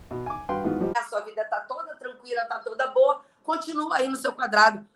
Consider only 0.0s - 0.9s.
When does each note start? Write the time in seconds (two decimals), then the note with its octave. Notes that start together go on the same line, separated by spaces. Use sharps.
0.11 B2
0.26 G#5 D6
0.49 G2 F#4 B4 F5 G5 C6
0.64 G#2 D#3 E3 B3 F4 F#4
0.80 F3 G3 D#4 F4 G4